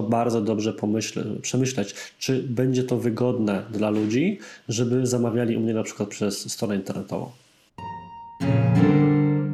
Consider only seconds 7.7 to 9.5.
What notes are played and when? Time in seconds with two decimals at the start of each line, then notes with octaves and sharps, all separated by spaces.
7.78 A#5
8.40 F2 A#2 C#3 C#4
8.75 D3 G3 D4 A4 A#4 C5